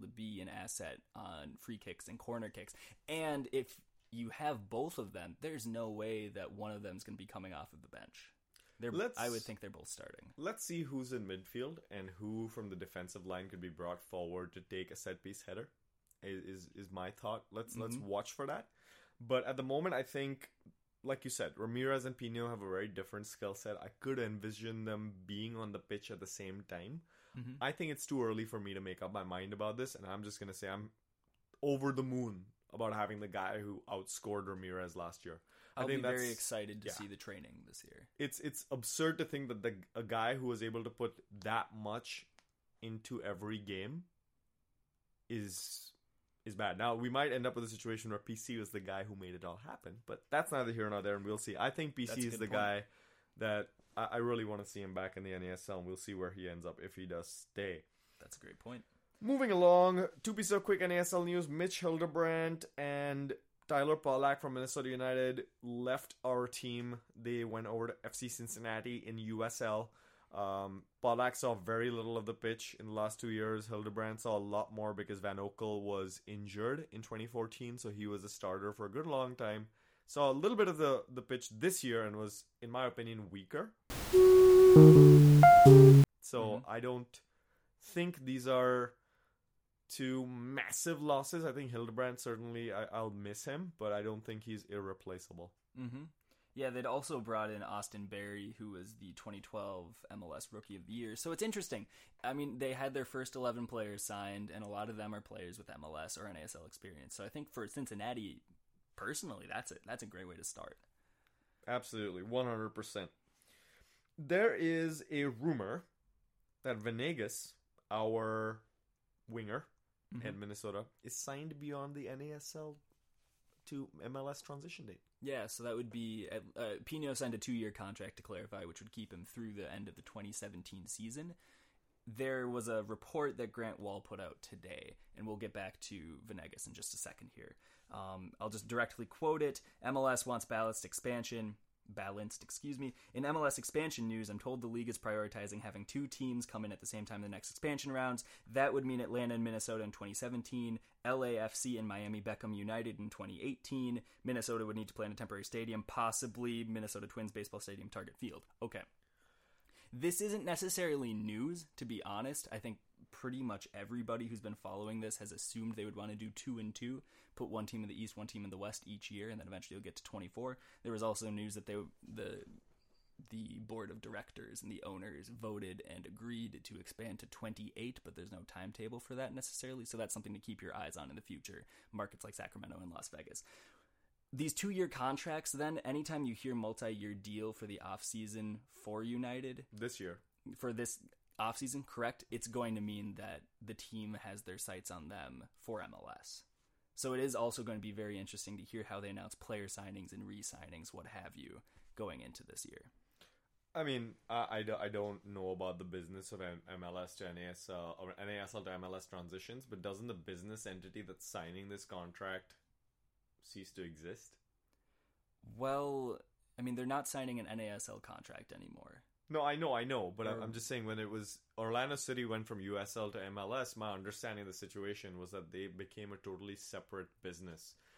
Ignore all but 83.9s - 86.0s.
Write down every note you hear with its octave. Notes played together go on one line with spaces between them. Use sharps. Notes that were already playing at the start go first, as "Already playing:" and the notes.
F#4
D#3
D3
F5
C#3 G4